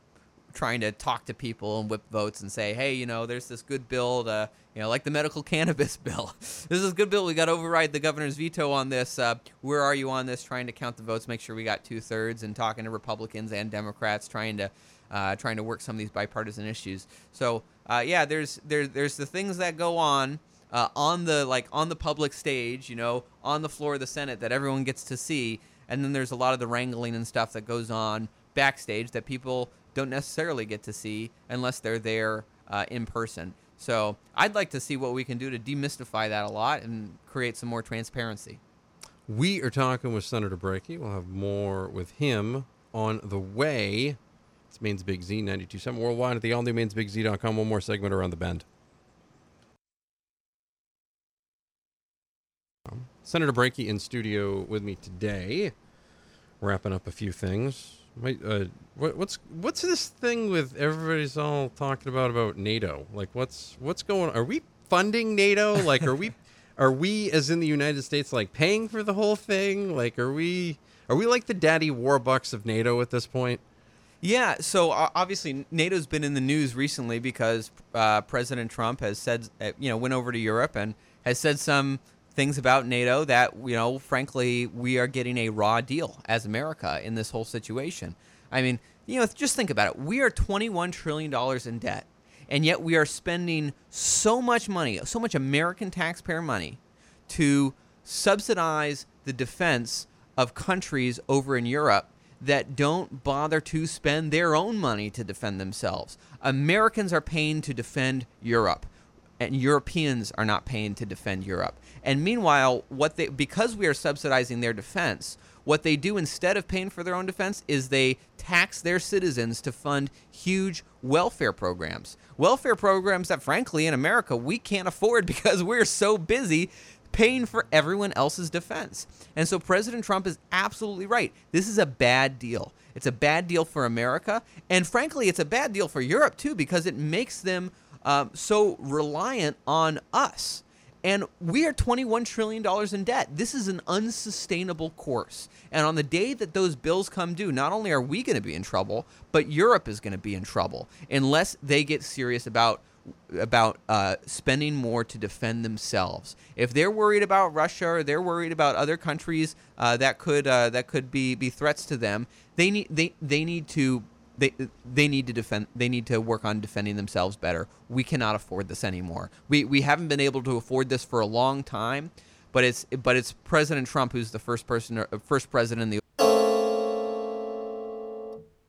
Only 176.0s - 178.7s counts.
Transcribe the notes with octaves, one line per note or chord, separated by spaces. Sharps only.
A3 A#3 C4 C#4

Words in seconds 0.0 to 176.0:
trying to talk to people and whip votes and say, hey, you know, there's this good bill, to, you know, like the medical cannabis bill. this is a good bill. We got to override the governor's veto on this. Uh, where are you on this? Trying to count the votes, make sure we got two thirds, and talking to Republicans and Democrats, trying to uh, trying to work some of these bipartisan issues. So uh, yeah, there's there's there's the things that go on. Uh, on the like on the public stage, you know, on the floor of the Senate that everyone gets to see, and then there's a lot of the wrangling and stuff that goes on backstage that people don't necessarily get to see unless they're there uh, in person. So I'd like to see what we can do to demystify that a lot and create some more transparency. We are talking with Senator Brakey. We'll have more with him on the way. It's Maine's Big Z 927 worldwide at the all new mainesbigz.com. One more segment around the bend. Senator Brakey in studio with me today, wrapping up a few things. Uh, what, what's what's this thing with everybody's all talking about about NATO? Like, what's what's going? Are we funding NATO? Like, are we are we as in the United States like paying for the whole thing? Like, are we are we like the daddy warbucks of NATO at this point? Yeah, so uh, obviously NATO's been in the news recently because uh, President Trump has said, uh, you know, went over to Europe and has said some things about NATO that, you know, frankly, we are getting a raw deal as America in this whole situation. I mean, you know, just think about it. We are $21 trillion in debt, and yet we are spending so much money, so much American taxpayer money to subsidize the defense of countries over in Europe that don't bother to spend their own money to defend themselves. Americans are paying to defend Europe, and Europeans are not paying to defend Europe. And meanwhile, what they because we are subsidizing their defense, what they do instead of paying for their own defense is they tax their citizens to fund huge welfare programs. Welfare programs that frankly in America we can't afford because we're so busy paying for everyone else's defense. And so President Trump is absolutely right. This is a bad deal. It's a bad deal for America. And frankly, it's a bad deal for Europe, too, because it makes them um, so reliant on us. And we are $21 trillion in debt. This is an unsustainable course. And on the day that those bills come due, not only are we going to be in trouble, but Europe is going to be in trouble unless they get serious about about uh, spending more to defend themselves. If they're worried about Russia or they're worried about other countries uh, that could uh, that could be, be threats to them, they need they, they need to they they need to defend they need to work on defending themselves better. We cannot afford this anymore. We we haven't been able to afford this for a long time. but it's but it's President Trump who's the first person, uh, first president in the